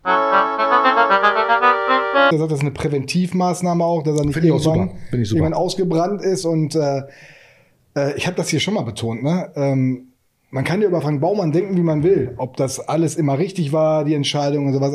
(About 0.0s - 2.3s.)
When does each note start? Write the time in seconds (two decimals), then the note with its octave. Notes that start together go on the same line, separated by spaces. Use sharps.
0.06 F#3 C#4 E4 A4 C#5
0.32 G3
0.58 A3 C#4 E4 A4 C#5
0.71 B3
0.84 C4
0.96 A#3
1.10 G3 G4 A#4 D5
1.23 G#3
1.36 A3
1.48 A#3
1.61 B3 G4 A#4 D5
1.88 C4
2.14 C#4 D4 F4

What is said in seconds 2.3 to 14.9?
Er sagt, das ist eine Präventivmaßnahme auch, dass er nicht auch irgendwann, irgendwann ausgebrannt ist. Und äh, äh, ich habe das hier schon mal betont. Ne? Ähm, man kann ja über Frank Baumann denken, wie man will. Ob das alles immer richtig war, die Entscheidung und sowas.